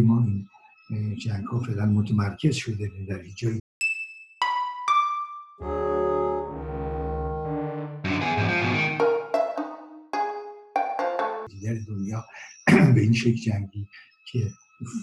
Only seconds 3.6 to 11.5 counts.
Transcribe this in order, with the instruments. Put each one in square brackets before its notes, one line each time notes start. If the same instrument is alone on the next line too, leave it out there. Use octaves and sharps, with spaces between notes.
[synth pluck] E7
B5
D6
[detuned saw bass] D2 [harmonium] F#3 G#4
[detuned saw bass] C#2 [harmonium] D#3
[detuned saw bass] D3
[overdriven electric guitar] F#2 D3
B3 G#4
E2 G#2
F3
G#2 B2
D#3
[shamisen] A#4
E5
D#4
G#4
G5
F3
A3